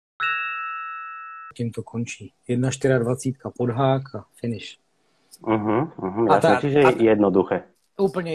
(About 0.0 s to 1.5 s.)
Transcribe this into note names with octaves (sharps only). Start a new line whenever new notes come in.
E6 F#6 G#6 A#6 E7 F7